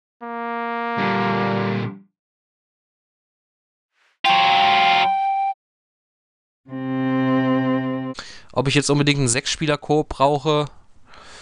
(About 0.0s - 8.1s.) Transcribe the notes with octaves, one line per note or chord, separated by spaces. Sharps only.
A#3
A#2 D3 G3
F#3 F4 G5
C3 C4